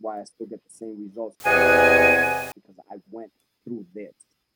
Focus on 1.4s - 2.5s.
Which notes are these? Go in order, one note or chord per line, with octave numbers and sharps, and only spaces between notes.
E2 C3 D#5 F#5 G#5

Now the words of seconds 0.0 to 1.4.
why I still get the same results